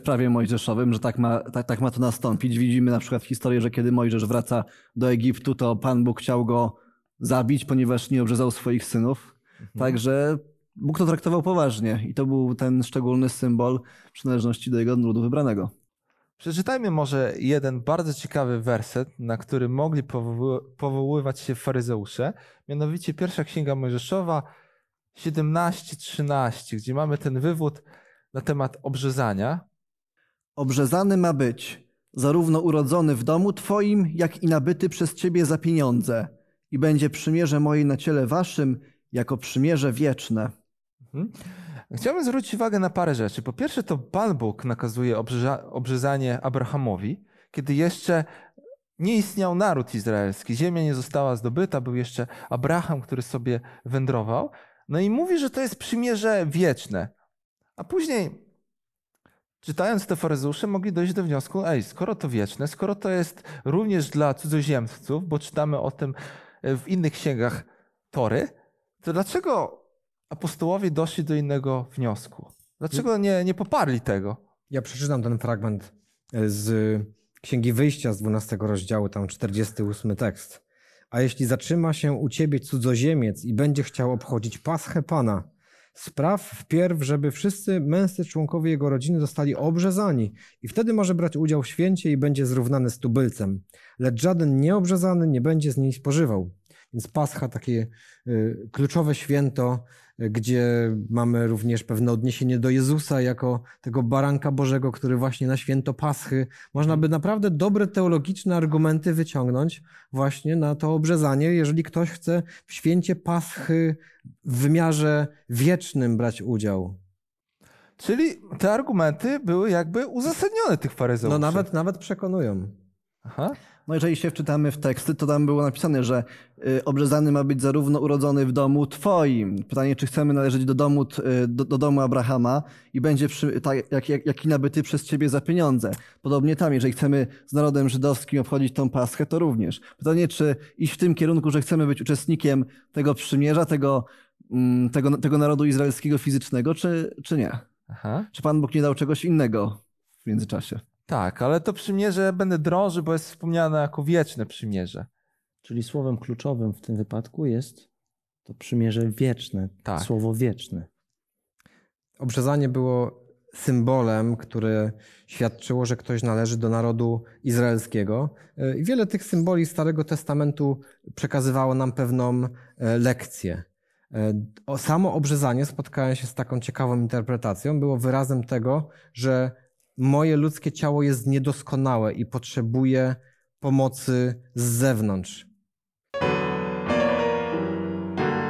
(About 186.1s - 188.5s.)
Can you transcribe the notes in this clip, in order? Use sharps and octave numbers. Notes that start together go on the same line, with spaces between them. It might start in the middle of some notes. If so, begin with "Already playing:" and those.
C#5
E2 D3 F#3 B3 B4
E2 B2 A#3 D5
C#5
B4
A#4
F#2 E3 G3
G2 D3 A#3 F#4